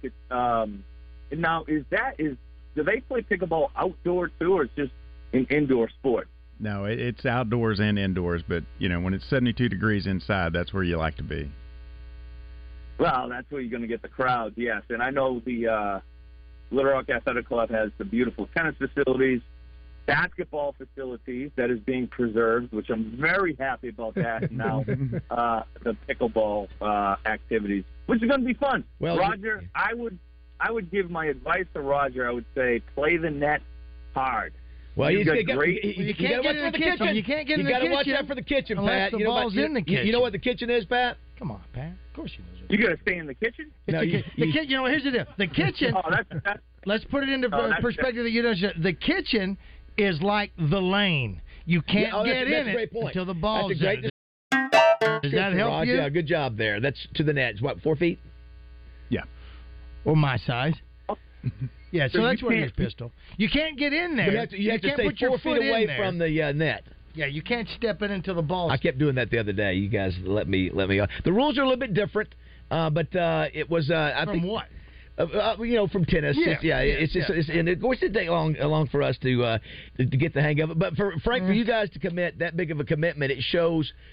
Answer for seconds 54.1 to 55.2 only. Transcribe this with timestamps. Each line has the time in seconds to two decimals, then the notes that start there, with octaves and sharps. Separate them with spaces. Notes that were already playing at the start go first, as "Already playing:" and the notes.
54.52 C4
54.73 D5 E5 F#5 G5 A#5
55.01 D#3 A3